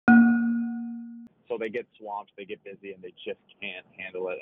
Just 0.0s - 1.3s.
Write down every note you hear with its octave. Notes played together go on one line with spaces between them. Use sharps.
A#3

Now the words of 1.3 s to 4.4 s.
So they get swamped, they get busy, and they just can't handle it.